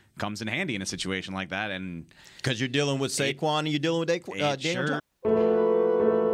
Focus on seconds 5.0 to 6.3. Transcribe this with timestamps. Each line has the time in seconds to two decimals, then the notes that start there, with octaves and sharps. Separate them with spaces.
5.24 F3 A3 A#3 D#4 F#4 B4
6.00 A3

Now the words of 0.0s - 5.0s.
comes in handy in a situation like that. And Because you're dealing with Saquon and you're dealing with Daquan, uh, it Daniel sure,